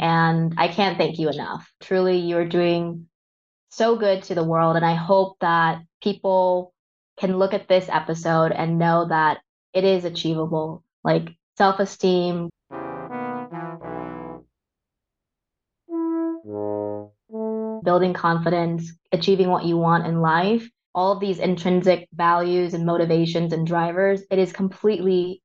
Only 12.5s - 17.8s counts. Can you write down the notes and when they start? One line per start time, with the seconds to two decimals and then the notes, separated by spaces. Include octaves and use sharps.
12.71 E2 C#3 E3 G4 G#4 C5
13.08 B2 D#3 A#3 B3
13.51 E3 F3
13.80 B1 E3
15.90 E4
16.46 G#2
17.32 A3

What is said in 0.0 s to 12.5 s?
and I can't thank you enough. Truly, you're doing so good to the world, and I hope that people can look at this episode and know that it is achievable. Like self esteem,